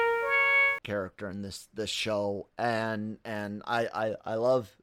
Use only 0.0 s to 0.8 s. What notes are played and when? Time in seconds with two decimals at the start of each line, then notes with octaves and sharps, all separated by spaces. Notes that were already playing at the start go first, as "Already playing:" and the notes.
Already playing: A#4
0.23 C#5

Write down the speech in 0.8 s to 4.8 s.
character in this this show, and and I I, I love